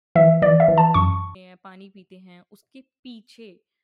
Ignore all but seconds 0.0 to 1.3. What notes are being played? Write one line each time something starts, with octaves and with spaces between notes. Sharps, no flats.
E3 E5
E3 D5
E5
E3
A5
F#2 C#6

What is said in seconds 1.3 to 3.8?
हैं, पानी पीते हैं, उसके पीछे